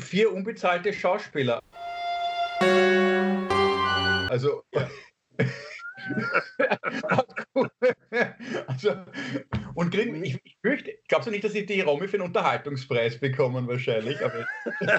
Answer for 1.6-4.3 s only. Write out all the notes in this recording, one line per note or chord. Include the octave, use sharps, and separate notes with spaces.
F5
G3 F#4 C#5
F#2 G4 C6
F#6